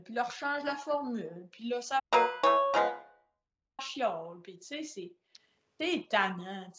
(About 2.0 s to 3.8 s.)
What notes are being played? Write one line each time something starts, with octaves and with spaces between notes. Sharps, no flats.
B2 F#3 A#3 B4
E3 A3 C#5
C#3 F3 G#3 B3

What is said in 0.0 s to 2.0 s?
puis leur change la formule, puis là, ça